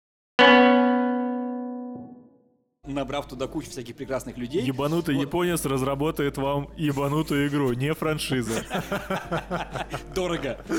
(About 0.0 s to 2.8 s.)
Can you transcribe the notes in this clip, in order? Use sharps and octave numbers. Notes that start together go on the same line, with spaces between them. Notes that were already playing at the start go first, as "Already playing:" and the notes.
B3 C#4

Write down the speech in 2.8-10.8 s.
набрав туда кучу всяких прекрасных людей. Ебанутый вот. японец разработает вам ебанутую игру, не франшиза. Дорого.